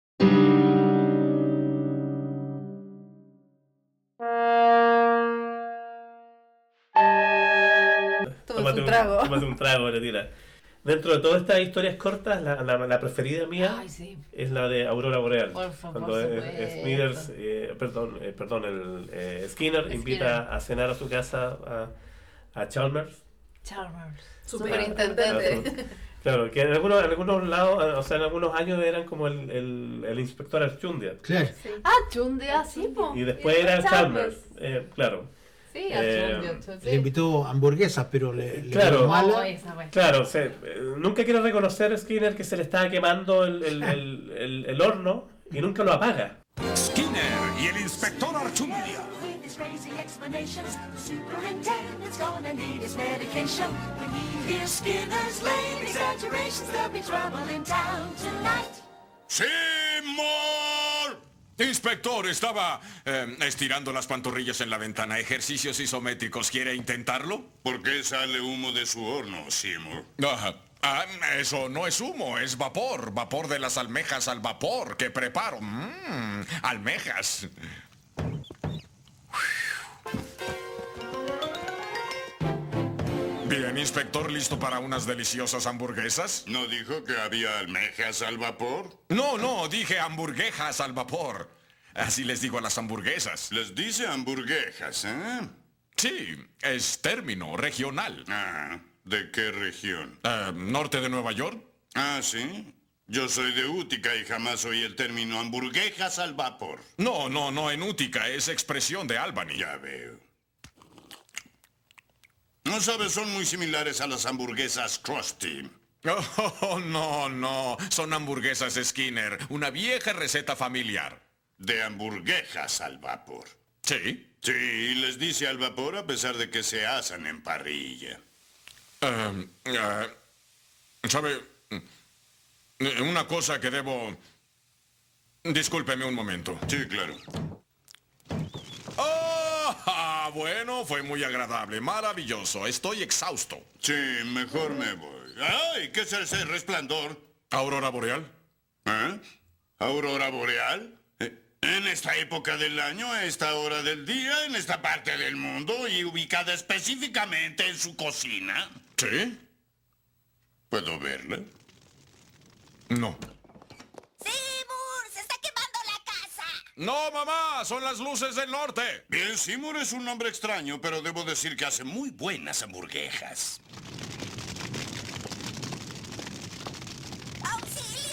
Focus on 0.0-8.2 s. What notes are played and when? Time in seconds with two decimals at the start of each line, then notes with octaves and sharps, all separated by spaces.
0.20 C#3 F#3 G3 D4 D#4 F#4
4.22 A#3
6.96 G3 G4 D#5 G#5 A5